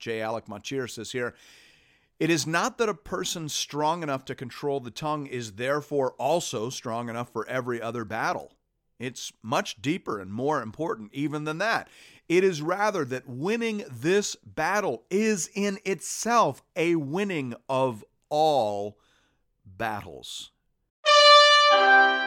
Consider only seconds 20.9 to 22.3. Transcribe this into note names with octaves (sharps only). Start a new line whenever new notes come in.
D5
C4 E4 G4 G5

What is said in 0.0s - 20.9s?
J. Alec Motyer says here It is not that a person strong enough to control the tongue is therefore also strong enough for every other battle. It's much deeper and more important even than that. It is rather that winning this battle is in itself a winning of all battles.